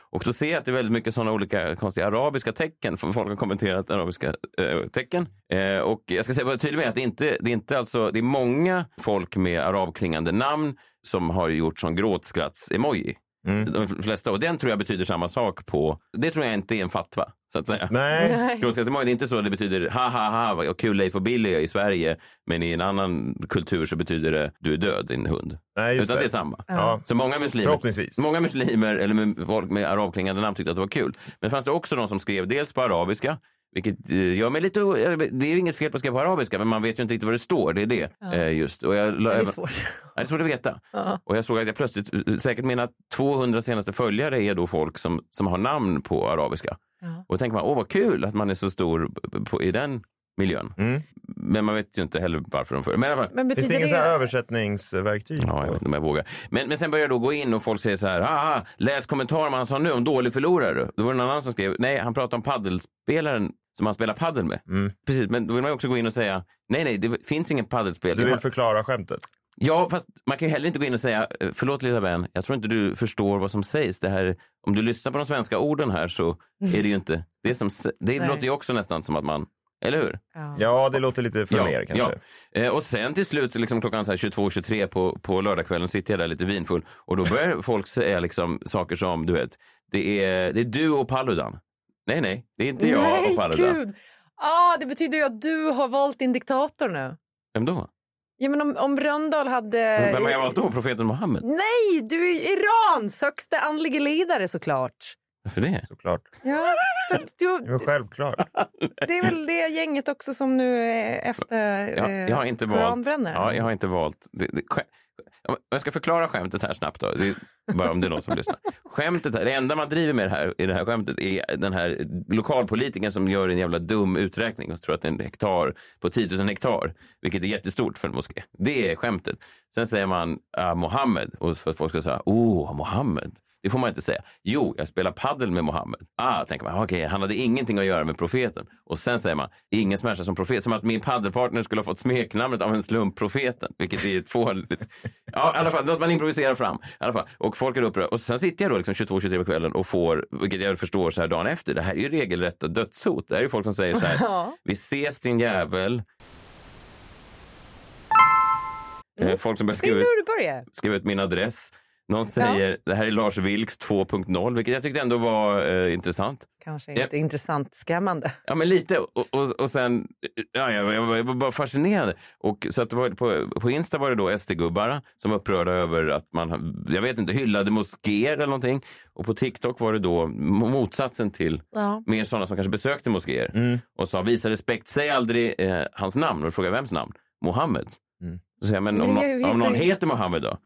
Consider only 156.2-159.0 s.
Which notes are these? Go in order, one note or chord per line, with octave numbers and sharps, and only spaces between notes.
A5 C6 E6